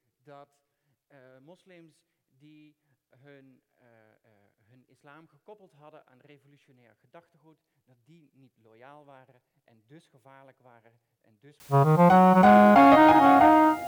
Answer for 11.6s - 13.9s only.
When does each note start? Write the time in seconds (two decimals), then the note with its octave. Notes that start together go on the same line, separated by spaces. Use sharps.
11.71 C#3
11.84 D#3
11.98 F3
12.10 F#3 F#5
12.35 F#3
12.43 G#3 F#5
12.76 C#4 F5
12.92 D#5
12.97 D#4
13.08 G#5
13.14 D#4
13.20 C#4 F#5
13.40 D#4 F5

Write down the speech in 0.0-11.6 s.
dat uh, moslims die hun, uh, uh, hun islam gekoppeld hadden aan revolutionair gedachtegoed, dat die niet loyaal waren en dus gevaarlijk waren en dus